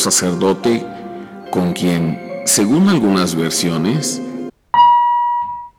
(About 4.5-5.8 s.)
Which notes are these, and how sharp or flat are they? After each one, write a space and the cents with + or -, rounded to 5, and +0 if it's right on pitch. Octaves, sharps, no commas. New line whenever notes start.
B5 -45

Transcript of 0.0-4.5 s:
sacerdote con quien, según algunas versiones,